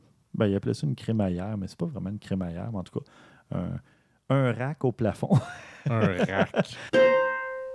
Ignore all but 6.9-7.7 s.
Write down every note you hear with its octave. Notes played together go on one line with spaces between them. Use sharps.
C5 A#5